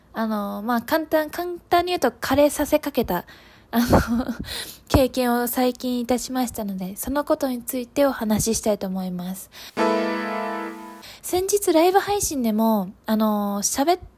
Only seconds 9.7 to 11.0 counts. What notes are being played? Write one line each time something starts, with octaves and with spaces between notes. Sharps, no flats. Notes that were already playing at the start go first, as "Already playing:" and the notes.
G#3 A#3 E4 A4 B4 E5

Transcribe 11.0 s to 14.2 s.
先日ライブ配信でも、あの、喋っ